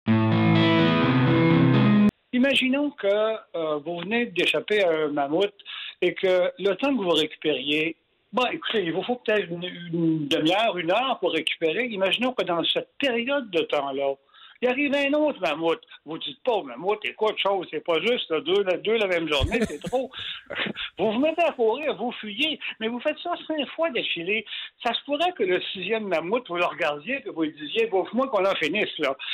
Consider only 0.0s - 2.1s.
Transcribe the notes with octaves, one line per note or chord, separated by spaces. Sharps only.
A2
E3
E4
B3
C3
E3
C3
G#3